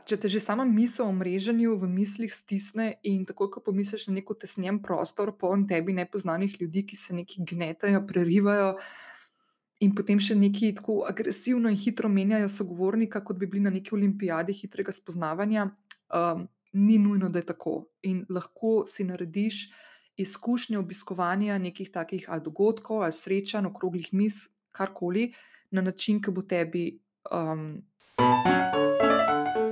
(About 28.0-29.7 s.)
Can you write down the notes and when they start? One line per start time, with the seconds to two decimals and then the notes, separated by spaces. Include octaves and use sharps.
28.18 B2 B5
28.32 A5
28.45 F#3 C#4 F#5
28.59 F#5
28.72 D3 C#5
29.00 A3 C#4 E5
29.10 D5
29.19 E5
29.27 D3 F#5
29.46 F#5
29.55 A3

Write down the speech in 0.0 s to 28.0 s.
Če te že sama misel o mreženju v mislih stisne in tako, ko pomisliš na neko tesnjen prostor, poln tebi nepoznanih ljudi, ki se neki gnetajo, prerivajo in potem še neki tako agresivno in hitro menjajo sogovornika, kot bi bili na neki olimpijadi hitrega spoznavanja, um, ni nujno, da je tako. In lahko si narediš izkušnje obiskovanja nekih takih ali dogodkov ali srečanj, okroglih mis, karkoli, na način, ki bo tebi um,